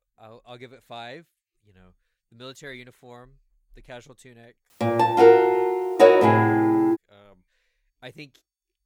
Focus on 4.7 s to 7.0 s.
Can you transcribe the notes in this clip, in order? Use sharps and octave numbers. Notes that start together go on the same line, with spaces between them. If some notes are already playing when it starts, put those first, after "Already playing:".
A#2
A5
F4 F#4 A4 A#4
D#4 E4 F#4 A#4 C#5 D#5
A2 C3 E4 G#4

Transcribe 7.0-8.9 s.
Um, I think